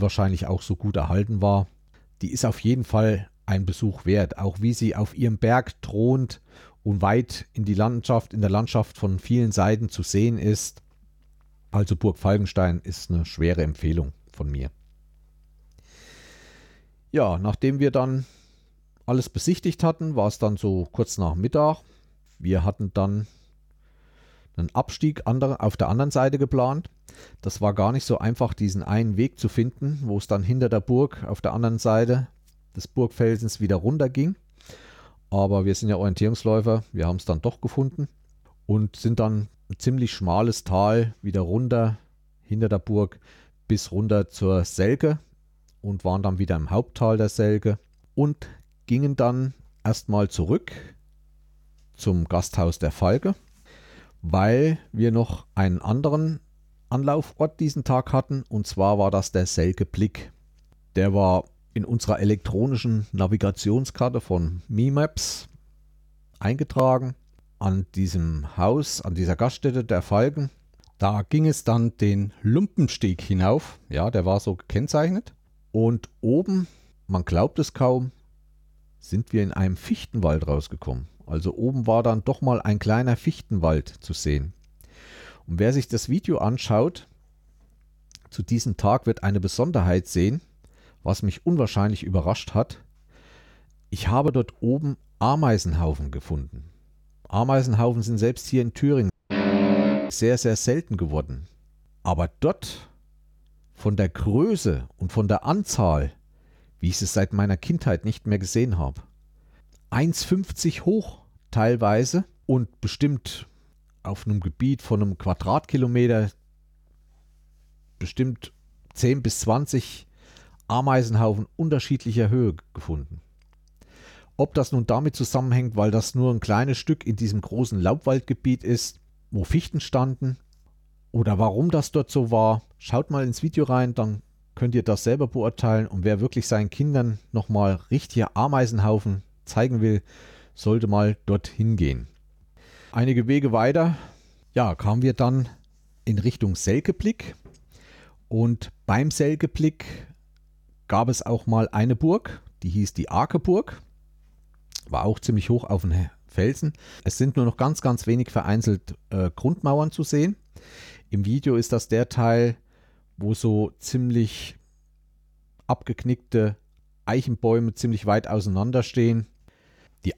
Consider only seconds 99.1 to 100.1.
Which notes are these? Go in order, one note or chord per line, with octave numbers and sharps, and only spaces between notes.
C#2 G2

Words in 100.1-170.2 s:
sehr, sehr selten geworden. Aber dort, von der Größe und von der Anzahl, wie ich es seit meiner Kindheit nicht mehr gesehen habe. 1,50 hoch teilweise und bestimmt auf einem Gebiet von einem Quadratkilometer bestimmt 10 bis 20 Ameisenhaufen unterschiedlicher Höhe gefunden. Ob das nun damit zusammenhängt, weil das nur ein kleines Stück in diesem großen Laubwaldgebiet ist, wo Fichten standen, oder warum das dort so war, schaut mal ins Video rein, dann könnt ihr das selber beurteilen. Und wer wirklich seinen Kindern nochmal richtige Ameisenhaufen zeigen will, sollte mal dorthin gehen. Einige Wege weiter, ja, kamen wir dann in Richtung Selkeblick. Und beim Selkeblick gab es auch mal eine Burg, die hieß die Arkeburg. War auch ziemlich hoch auf den Felsen. Es sind nur noch ganz, ganz wenig vereinzelt äh, Grundmauern zu sehen. Im Video ist das der Teil, wo so ziemlich abgeknickte Eichenbäume ziemlich weit auseinander stehen. Die